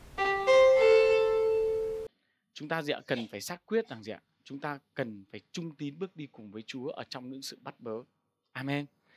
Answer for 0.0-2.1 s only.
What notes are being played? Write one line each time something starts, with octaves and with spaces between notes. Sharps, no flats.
G4
C5
A4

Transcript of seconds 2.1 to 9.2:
chúng ta diện cần phải xác quyết rằng diện chúng ta cần phải trung tín bước đi cùng với Chúa ở trong những sự bắt bớ. Amen.